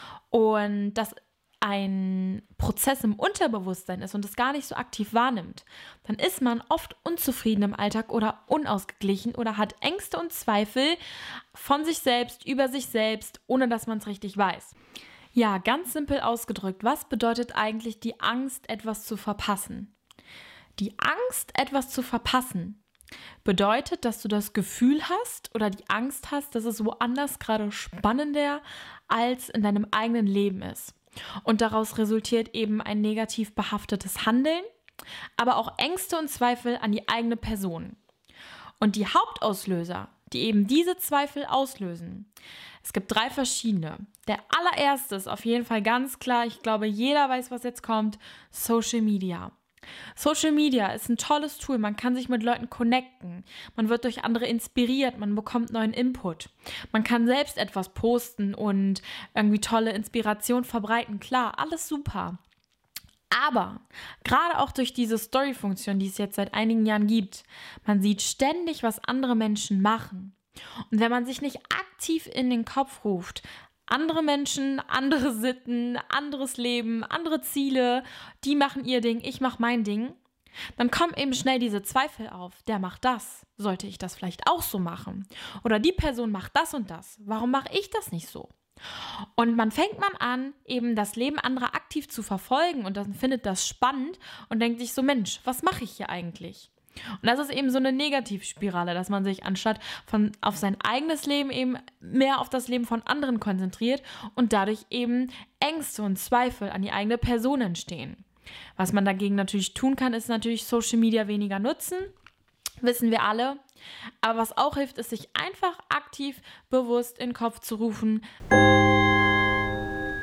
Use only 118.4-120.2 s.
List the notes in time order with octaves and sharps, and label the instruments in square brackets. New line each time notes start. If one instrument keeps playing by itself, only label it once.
[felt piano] G#2 C5 [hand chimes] G4 G5 [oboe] C6 [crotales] G#6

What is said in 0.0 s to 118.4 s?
und das ein Prozess im Unterbewusstsein ist und es gar nicht so aktiv wahrnimmt, dann ist man oft unzufrieden im Alltag oder unausgeglichen oder hat Ängste und Zweifel von sich selbst, über sich selbst, ohne dass man es richtig weiß. Ja, ganz simpel ausgedrückt, was bedeutet eigentlich die Angst, etwas zu verpassen? Die Angst, etwas zu verpassen, bedeutet, dass du das Gefühl hast oder die Angst hast, dass es woanders gerade spannender als in deinem eigenen Leben ist. Und daraus resultiert eben ein negativ behaftetes Handeln, aber auch Ängste und Zweifel an die eigene Person. Und die Hauptauslöser, die eben diese Zweifel auslösen, es gibt drei verschiedene. Der allererste ist auf jeden Fall ganz klar, ich glaube, jeder weiß, was jetzt kommt, Social Media. Social Media ist ein tolles Tool. Man kann sich mit Leuten connecten. Man wird durch andere inspiriert. Man bekommt neuen Input. Man kann selbst etwas posten und irgendwie tolle Inspiration verbreiten. Klar, alles super. Aber gerade auch durch diese Story-Funktion, die es jetzt seit einigen Jahren gibt, man sieht ständig, was andere Menschen machen. Und wenn man sich nicht aktiv in den Kopf ruft, andere Menschen, andere Sitten, anderes Leben, andere Ziele, die machen ihr Ding, ich mach mein Ding. Dann kommen eben schnell diese Zweifel auf. Der macht das. Sollte ich das vielleicht auch so machen? Oder die Person macht das und das. Warum mache ich das nicht so? Und man fängt man an, eben das Leben anderer aktiv zu verfolgen und dann findet das spannend und denkt sich so, Mensch, was mache ich hier eigentlich? Und das ist eben so eine Negativspirale, dass man sich anstatt von auf sein eigenes Leben eben mehr auf das Leben von anderen konzentriert und dadurch eben Ängste und Zweifel an die eigene Person entstehen. Was man dagegen natürlich tun kann, ist natürlich Social Media weniger nutzen. Wissen wir alle. Aber was auch hilft, ist sich einfach aktiv bewusst in den Kopf zu rufen.